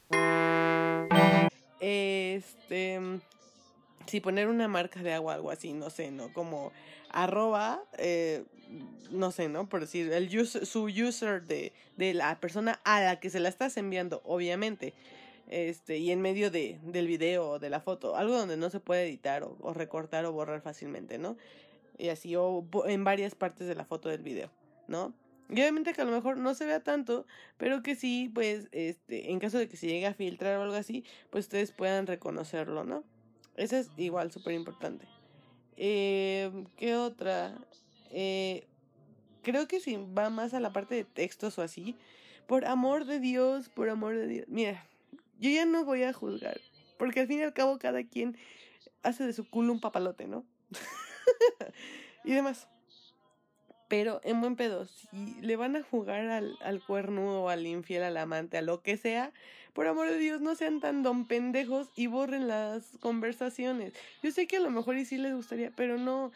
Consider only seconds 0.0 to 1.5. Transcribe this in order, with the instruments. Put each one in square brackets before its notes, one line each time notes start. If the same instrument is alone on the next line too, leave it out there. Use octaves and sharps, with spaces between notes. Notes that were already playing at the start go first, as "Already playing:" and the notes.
[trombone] E3 [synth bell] G4 C7
[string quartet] E3 G3 [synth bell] F#3 G7